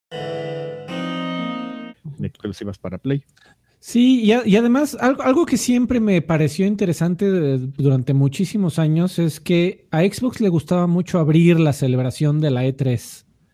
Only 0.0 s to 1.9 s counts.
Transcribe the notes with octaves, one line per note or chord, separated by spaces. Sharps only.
G#2 D3 E3
F3 C4 D4 D#4
A#3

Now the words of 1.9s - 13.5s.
exclusivas para Play. Sí, y, y además algo, algo, que siempre me pareció interesante de, durante muchísimos años es que a Xbox le gustaba mucho abrir la celebración de la E3